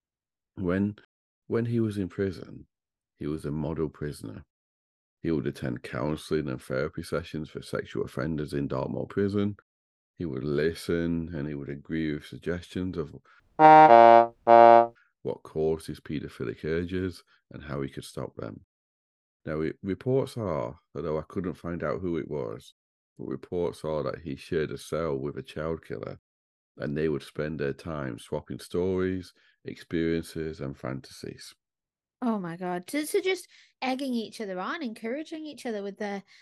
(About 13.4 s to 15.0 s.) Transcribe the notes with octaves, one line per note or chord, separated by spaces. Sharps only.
D#3
A#2
A#2